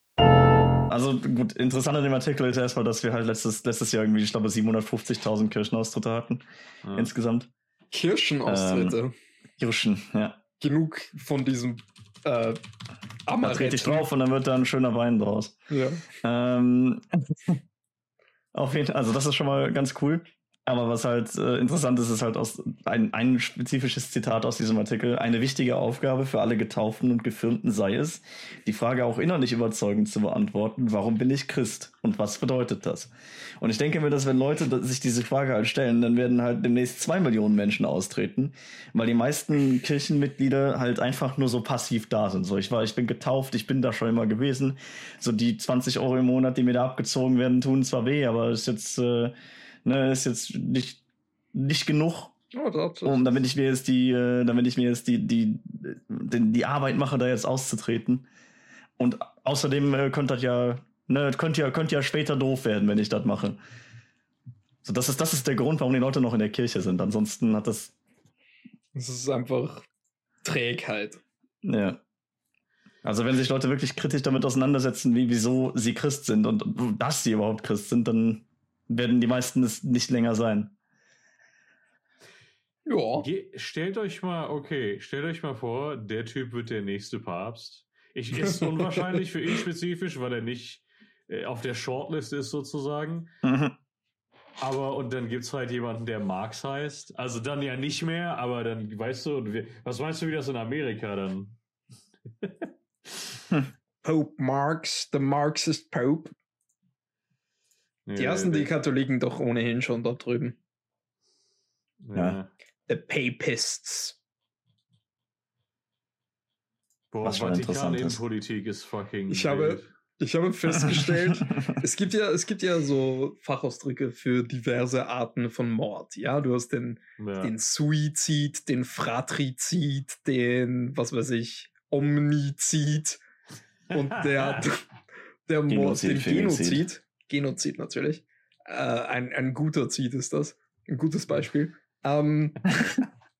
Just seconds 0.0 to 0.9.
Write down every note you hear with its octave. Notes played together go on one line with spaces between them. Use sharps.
F1 E2 A4 F5 F7